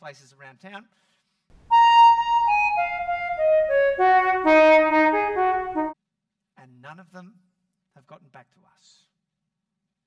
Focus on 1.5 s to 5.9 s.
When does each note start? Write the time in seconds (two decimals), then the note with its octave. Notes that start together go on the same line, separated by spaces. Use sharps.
1.71 A#5
2.16 A#5
2.46 G#5
2.76 F5
3.07 F5
3.37 D#5
3.68 C#5
3.98 F#4
4.44 D#4
4.89 D#4
5.12 G#4
5.35 F#4
5.74 D#4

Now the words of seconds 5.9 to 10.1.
And none of them have gotten back to us.